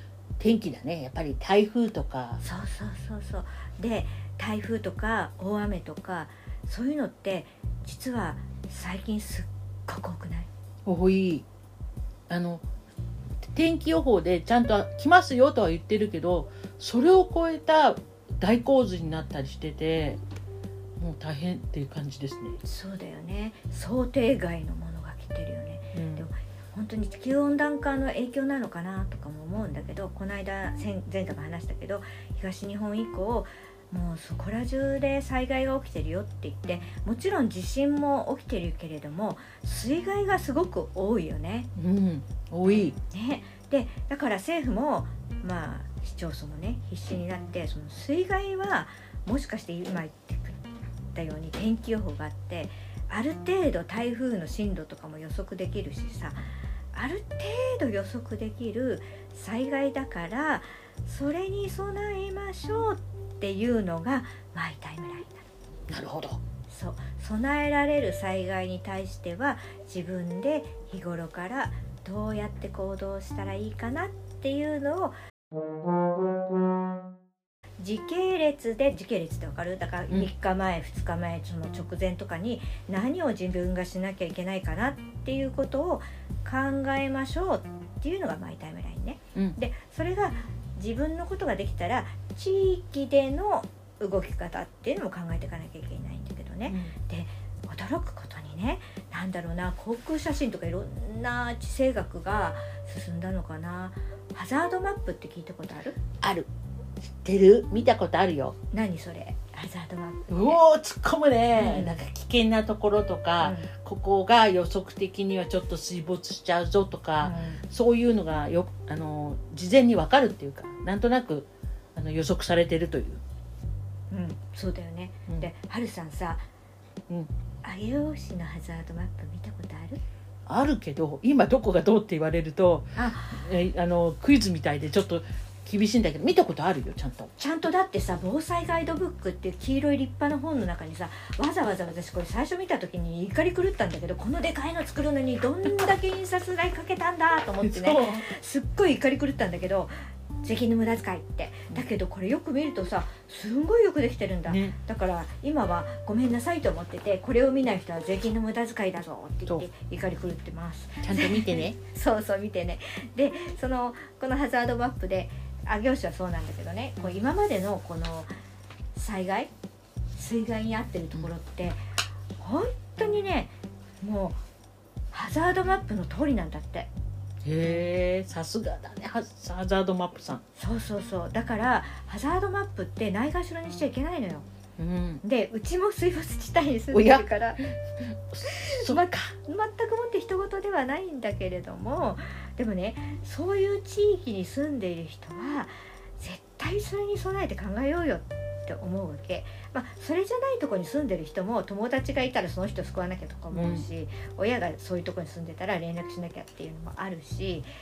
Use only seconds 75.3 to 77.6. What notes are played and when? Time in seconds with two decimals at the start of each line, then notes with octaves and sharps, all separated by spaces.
75.52 D#3
75.83 F3
76.16 F#3
76.48 F#3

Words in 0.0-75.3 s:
天気だね。やっぱり台風とか。そうそうそうそう。で台風とか大雨とかそういうのって実は最近すっごく多くない？多い。あの天気予報でちゃんと来ますよとは言ってるけどそれを超えた大洪水になったりしててもう大変っていう感じですね、そうだよね。想定外のものが来てるよね。うん。でも本当に地球温暖化の影響なのかなとかも思うんだけどこの間前前回も話したけど東日本以降もうそこら中で災害が起きてるよって言ってもちろん地震も起きてるけれども水害がすごく多いよね。うん、多いねでだから政府もまあ市町村もね必死になってその水害はもしかして今言ってくったように天気予報があってある程度台風の進路とかも予測できるしさある程度予測できる災害だからそれに備えましょうっていうのがマイタイムラインなるほど。そう。備えられる災害に対しては自分で日頃からどうやって行動したらいいかなっていうのを